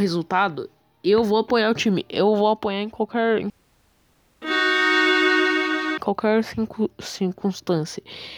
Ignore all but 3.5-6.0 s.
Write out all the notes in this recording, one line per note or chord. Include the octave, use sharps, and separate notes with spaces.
D#4 F#4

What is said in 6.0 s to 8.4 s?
qualquer circunstância.